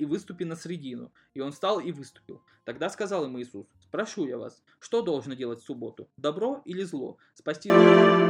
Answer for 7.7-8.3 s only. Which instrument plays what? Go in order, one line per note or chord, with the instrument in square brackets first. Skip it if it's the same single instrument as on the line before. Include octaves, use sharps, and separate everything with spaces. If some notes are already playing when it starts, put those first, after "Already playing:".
Already playing: [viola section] F3 A3 E4 G4 D5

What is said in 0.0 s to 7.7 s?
выступи на средину». И он встал и выступил. Тогда сказал им Иисус, «Спрошу я вас, что должно делать в субботу, добро или зло, спасти